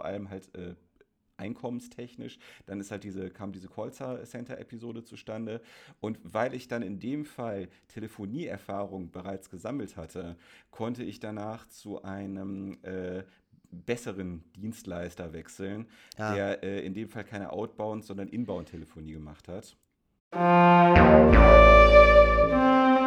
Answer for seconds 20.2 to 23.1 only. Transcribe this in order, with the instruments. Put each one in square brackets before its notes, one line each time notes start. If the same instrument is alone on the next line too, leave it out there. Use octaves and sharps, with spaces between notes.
[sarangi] F3
[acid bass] D#2
[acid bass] A1 [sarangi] D5
[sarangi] C4